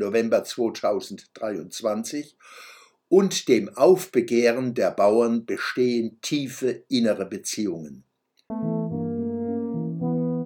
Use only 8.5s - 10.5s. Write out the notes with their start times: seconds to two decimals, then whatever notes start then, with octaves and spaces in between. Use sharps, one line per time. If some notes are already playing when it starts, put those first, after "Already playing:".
Already playing: A3 B3
8.62 E3
8.90 G2 A#3
9.18 A3
9.45 C#4
9.74 E3
10.01 E3 B3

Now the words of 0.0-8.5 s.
November 2023 und dem Aufbegehren der Bauern bestehen tiefe innere Beziehungen.